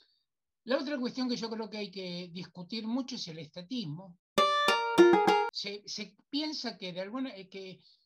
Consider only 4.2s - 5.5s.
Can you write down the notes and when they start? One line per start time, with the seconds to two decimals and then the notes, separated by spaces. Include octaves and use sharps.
4.38 D5
4.68 A#4
4.98 F4 A#4
5.13 G#4
5.27 G#4 A#4